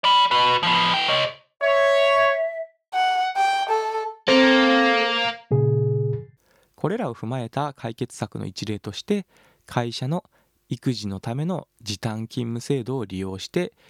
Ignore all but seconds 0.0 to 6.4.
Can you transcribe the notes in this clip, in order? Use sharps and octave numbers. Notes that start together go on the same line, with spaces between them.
D5 B5
F#4 B4
F3 B3
B3 G5
C#5 D#5
C#5 E5
F#5
G5
A4
A#3 C4 A4 C5
A#2 C#3 G#4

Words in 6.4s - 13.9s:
これらを踏まえた解決策の一例として会社の育児のための時短勤務制度を利用して